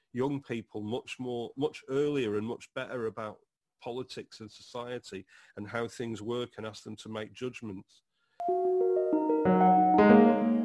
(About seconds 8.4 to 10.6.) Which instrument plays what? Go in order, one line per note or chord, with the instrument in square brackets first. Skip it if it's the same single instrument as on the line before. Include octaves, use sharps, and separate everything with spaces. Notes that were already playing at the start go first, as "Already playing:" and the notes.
Already playing: [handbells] F5
F#4
F#4
A#4
D#5
D#4
A#4
[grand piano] F#3 [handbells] D#4
[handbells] F#5
D#4
[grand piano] G#3 [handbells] D#4
[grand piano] A#3 [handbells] C#5
[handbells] C#5
A#3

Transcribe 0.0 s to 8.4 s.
young people much more, much earlier and much better about politics and society and how things work and ask them to make judgments.